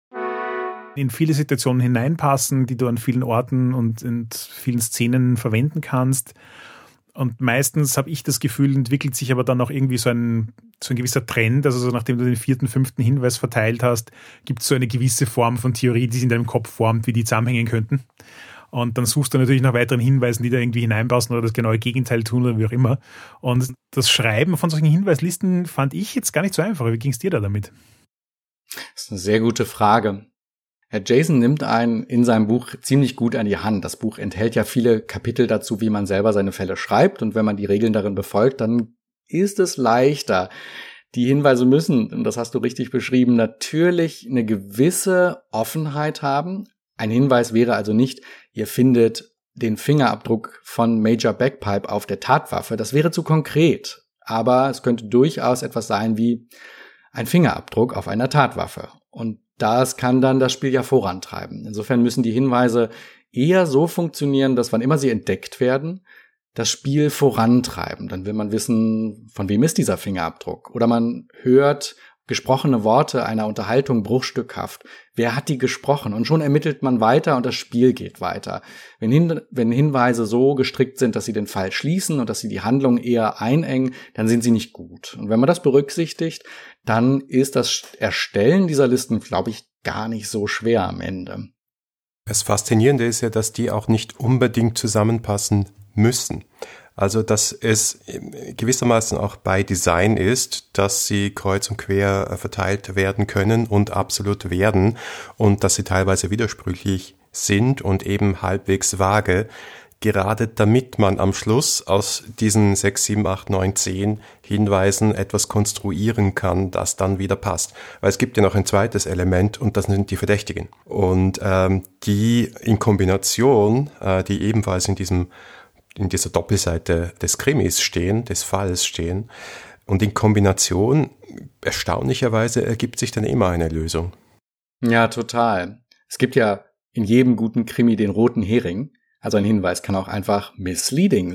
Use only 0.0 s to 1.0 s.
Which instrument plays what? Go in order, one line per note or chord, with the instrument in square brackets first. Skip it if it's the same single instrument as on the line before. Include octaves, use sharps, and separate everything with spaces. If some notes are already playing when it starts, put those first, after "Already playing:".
[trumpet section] A3 B3 F#4